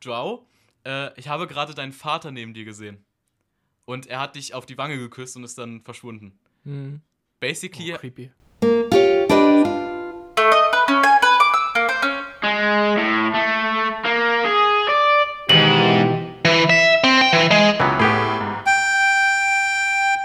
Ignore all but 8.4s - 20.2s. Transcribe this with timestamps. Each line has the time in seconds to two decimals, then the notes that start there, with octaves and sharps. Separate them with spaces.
8.62 A#3
8.92 F4 G4 C#5
9.29 D4 G4 B4 D5 D#5
9.65 F4
10.37 A3
10.52 D#5
10.73 B4
10.88 C#4
11.03 G#5
11.22 B4
11.40 D6
11.54 E6
11.75 A#3
11.89 C5
12.02 C#4
12.43 G#3
12.98 A2
13.35 A3
14.05 A#3
14.45 G#4
14.89 D5
15.49 E2 G#2 B2 D#3 E3 G4 F#7
16.45 E3
16.70 E5
17.04 C4
17.21 G5
17.33 E3
17.51 G#3
17.80 C#2 E3 F#3 B3
17.99 A2 B3 G4 G#4
18.41 G#2
18.66 G5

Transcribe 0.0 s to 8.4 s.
Joao, äh, ich habe gerade deinen Vater neben dir gesehen. Und er hat dich auf die Wange geküsst und ist dann verschwunden. Mhm. Basically, Oh, creepy.